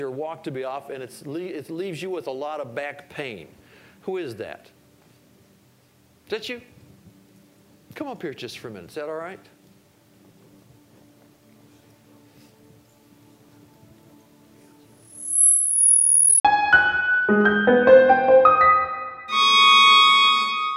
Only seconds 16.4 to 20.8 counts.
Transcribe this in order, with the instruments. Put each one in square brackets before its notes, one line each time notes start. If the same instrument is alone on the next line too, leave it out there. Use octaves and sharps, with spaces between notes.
[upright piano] G#5
F#6
G#3
G6
B3
C5
G5
C5
D#6
B6
[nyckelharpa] C#6 D#6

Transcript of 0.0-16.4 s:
your walk to be off and it's, it leaves you with a lot of back pain. Who is that? Is that you? Come up here just for a minute. Is that all right? Is